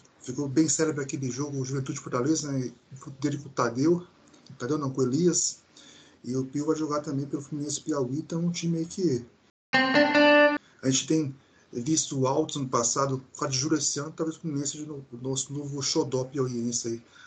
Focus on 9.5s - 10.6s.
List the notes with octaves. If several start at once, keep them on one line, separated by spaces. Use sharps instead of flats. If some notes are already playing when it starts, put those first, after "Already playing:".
C4
D4
D4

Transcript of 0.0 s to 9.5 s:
ficou bem célebre aquele jogo, o Juventude Fortaleza, né? dele com o Tadeu, Tadeu não, com o Elias, e o Pio vai jogar também pelo Fluminense Piauí, então é um time aí que